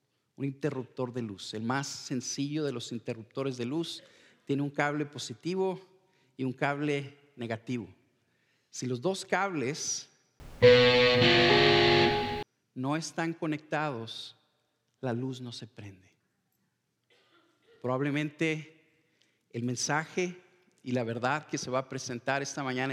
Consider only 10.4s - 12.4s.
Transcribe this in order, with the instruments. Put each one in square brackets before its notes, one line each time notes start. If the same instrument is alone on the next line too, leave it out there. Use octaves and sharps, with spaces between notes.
[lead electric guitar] B2 [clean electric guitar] B4
[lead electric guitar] B3 F4
[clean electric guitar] G#4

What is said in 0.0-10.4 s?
un interruptor de luz. El más sencillo de los interruptores de luz tiene un cable positivo y un cable negativo. Si los dos cables